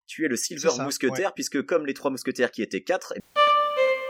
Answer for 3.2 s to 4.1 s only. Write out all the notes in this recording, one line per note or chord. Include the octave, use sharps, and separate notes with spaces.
D5
C5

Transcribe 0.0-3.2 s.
Tu es le Silver ça, Mousquetaire, puisque comme les trois mousquetaires qui étaient quatre, eh